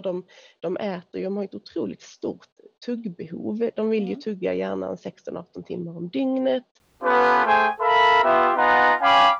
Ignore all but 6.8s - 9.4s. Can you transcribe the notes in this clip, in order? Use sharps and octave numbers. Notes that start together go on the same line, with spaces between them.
B3 C#4 F4 G4 A4 B4
A3 G#4 C5 G5 G#5
A4 A#4 E5 F5 B5
B3 F4 G4 E5
B3 D#4 F4 F#5 G#5 A#5
C#4 F5 G5 G#5 B5 D6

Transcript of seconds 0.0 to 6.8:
Mm. De, de äter ju, de har ett otroligt stort tuggbehov. De vill ju mm. tugga gärna 16-18 timmar om dygnet